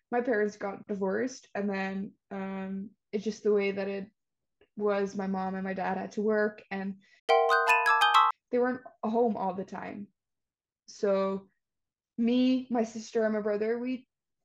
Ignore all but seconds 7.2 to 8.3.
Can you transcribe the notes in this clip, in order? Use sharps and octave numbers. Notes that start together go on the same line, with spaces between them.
A#4 E5 F#5 G5 C6
C6 D#6 F#6 G6
F5 A5 B5 A6 D#7 E7
A5 D6 E6 G#6
G#5 D#6 G6 G7
A5 C6 C#6 D#6 E6 B6